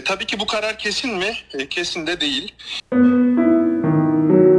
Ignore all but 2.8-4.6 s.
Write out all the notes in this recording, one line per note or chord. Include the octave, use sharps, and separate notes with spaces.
B3
E4
D#3
F#3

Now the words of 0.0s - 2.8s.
tabii ki bu karar kesin mi? E, kesin de değil.